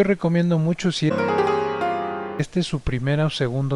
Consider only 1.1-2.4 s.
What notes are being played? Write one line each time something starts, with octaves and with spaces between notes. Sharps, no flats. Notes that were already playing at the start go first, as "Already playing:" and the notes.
Already playing: G2 E3 A#3 C5 C#5
A#4
G#4
G4
G#4
F4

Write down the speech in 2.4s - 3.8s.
esta es su primera o segunda